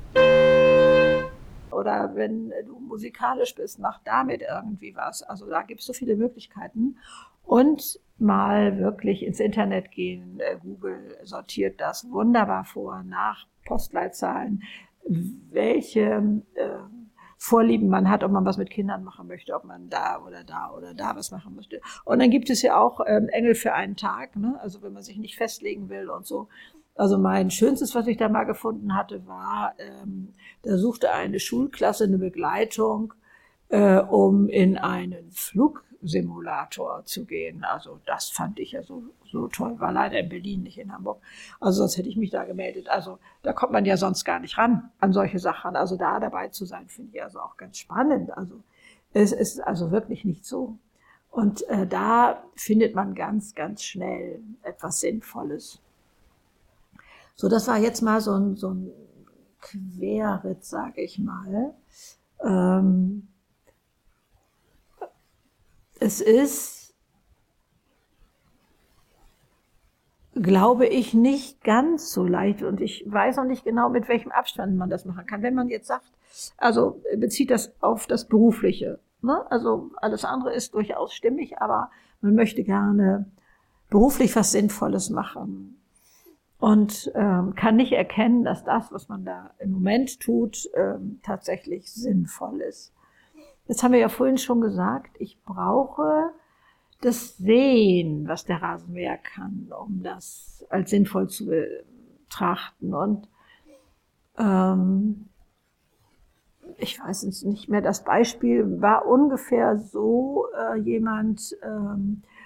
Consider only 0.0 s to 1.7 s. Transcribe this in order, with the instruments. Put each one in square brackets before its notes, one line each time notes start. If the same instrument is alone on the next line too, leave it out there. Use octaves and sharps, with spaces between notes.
[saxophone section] D#2 C5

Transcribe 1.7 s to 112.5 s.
Oder wenn du musikalisch bist, mach damit irgendwie was. Also da gibt es so viele Möglichkeiten. Und mal wirklich ins Internet gehen. Äh, Google sortiert das wunderbar vor nach Postleitzahlen, welche äh, Vorlieben man hat, ob man was mit Kindern machen möchte, ob man da oder da oder da was machen möchte. Und dann gibt es ja auch ähm, Engel für einen Tag, ne? also wenn man sich nicht festlegen will und so. Also mein schönstes, was ich da mal gefunden hatte, war, ähm, da suchte eine Schulklasse eine Begleitung, äh, um in einen Flugsimulator zu gehen. Also das fand ich ja so, so toll. War leider in Berlin, nicht in Hamburg. Also sonst hätte ich mich da gemeldet. Also da kommt man ja sonst gar nicht ran an solche Sachen. Also da dabei zu sein, finde ich also auch ganz spannend. Also es ist also wirklich nicht so. Und äh, da findet man ganz, ganz schnell etwas Sinnvolles. So, das war jetzt mal so ein, so ein Querritt, sage ich mal. Ähm, es ist, glaube ich, nicht ganz so leicht und ich weiß noch nicht genau, mit welchem Abstand man das machen kann. Wenn man jetzt sagt, also bezieht das auf das Berufliche. Ne? Also alles andere ist durchaus stimmig, aber man möchte gerne beruflich was Sinnvolles machen und ähm, kann nicht erkennen, dass das, was man da im Moment tut, ähm, tatsächlich sinnvoll ist. Das haben wir ja vorhin schon gesagt. Ich brauche das Sehen, was der Rasenmäher kann, um das als sinnvoll zu betrachten. Und ähm, ich weiß jetzt nicht mehr, das Beispiel war ungefähr so, äh, jemand ähm,